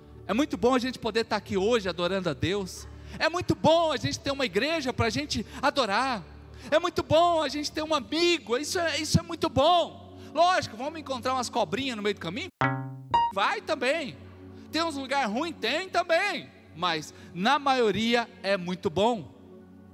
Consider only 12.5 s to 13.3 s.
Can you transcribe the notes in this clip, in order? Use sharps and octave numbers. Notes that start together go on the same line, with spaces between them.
C3 C#4
A#5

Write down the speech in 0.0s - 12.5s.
é muito bom a gente poder estar aqui hoje adorando a Deus, é muito bom a gente ter uma igreja para a gente adorar, é muito bom a gente ter um amigo, isso é, isso é muito bom. Lógico, vamos encontrar umas cobrinhas no meio do caminho?